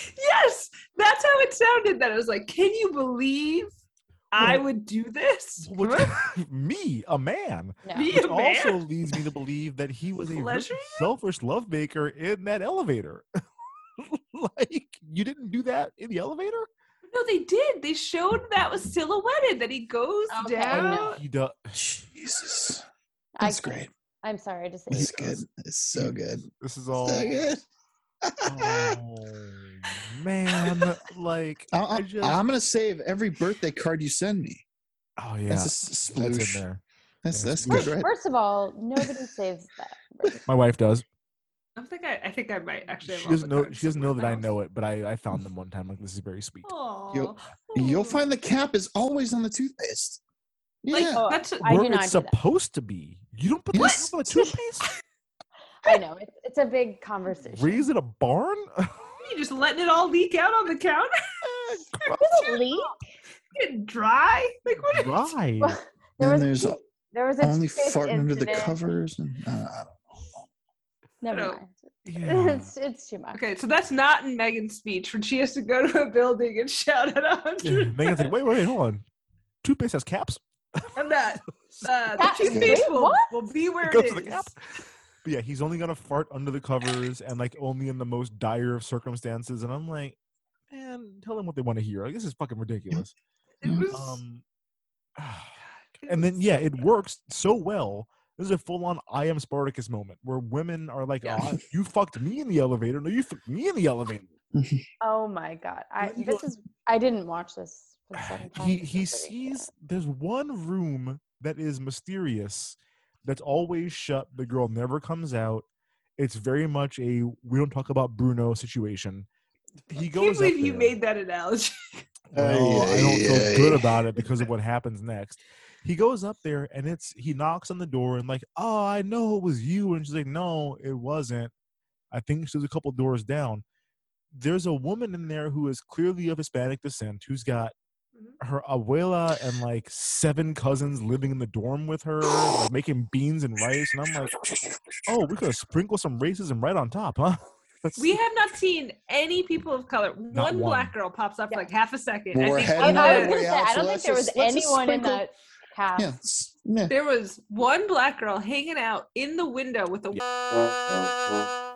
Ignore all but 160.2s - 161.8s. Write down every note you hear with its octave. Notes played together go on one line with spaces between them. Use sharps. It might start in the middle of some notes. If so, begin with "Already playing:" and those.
Already playing: B3
A#2
F#2
G#2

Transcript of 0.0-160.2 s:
yes, that's how it sounded. That I was like, can you believe I would do this? Which- me, a man. No. Me, Which a man? also leads me to believe that he was a very Pleasure? selfish lovemaker in that elevator. like you didn't do that in the elevator? No, they did. They showed that was silhouetted. That he goes Okay, oh, down. no. He does. Jesus, that's can't. great. I'm sorry to say. It's good. It's so good. This is all. So good. Oh man, like I, I I, just. I'm gonna save every birthday card you send me. oh yeah, That's a that's in there. That's Yeah, that's good, right? First of all, nobody saves that. My wife does. I think I, I think I might actually. She doesn't know. She doesn't know that somewhere I know it, but I I found them one time. Like this is very sweet. Aw. You'll- You'll find the cap is always on the toothpaste. Like, Yeah. Oh, that's I Where do it's do supposed to be. You don't put Yes. that on a toothpaste. I know it's, it's a big conversation. Raise in a barn. you just letting it all leak out on the counter, Does it leak? Get dry. Like what? Right. There and was there's there was a only toothpaste farting under the covers. And, uh, I don't know. Never No. mind. Yeah. It's it's too much. Okay, so that's not in Megan's speech when she has to go to a building and shout at a Yeah. Megan's like, wait, wait, hold on. Toothpaste has caps. I'm not. Uh, the That- toothpaste wait, will, will be where It goes it to the is. cap. But yeah, he's only gonna fart under the covers and like only in the most dire of circumstances. And I'm like, man, tell them what they want to hear. Like this is fucking ridiculous. It was, Um, and then yeah, it works so well. This is a full-on "I am Spartacus" moment where women are like, Yeah. "Oh, you fucked me in the elevator. No, you fucked me in the elevator." Oh my god! I this is I didn't watch this for the second time. he he is pretty sees there's one room that is mysterious that's always shut the girl never comes out. It's very much a we don't talk about bruno situation. He I can't goes believe you made that analogy. well, i don't feel good about it because of what happens next. He goes up there and it's he knocks on the door and like oh i know it was you. And she's like no it wasn't. I think she's a couple doors down. There's a woman in there who is clearly of hispanic descent who's got Mm-hmm. her abuela and like seven cousins living in the dorm with her, like making beans and rice. And I'm like, oh, we could sprinkle some racism right on top, huh? That's, We have not seen any people of color. One, one. black girl pops up for like half a second. I we're think I, I was gonna say I don't think there was just- anyone in that cast. Yeah, yeah. there was one black girl hanging out in the window with a Yes.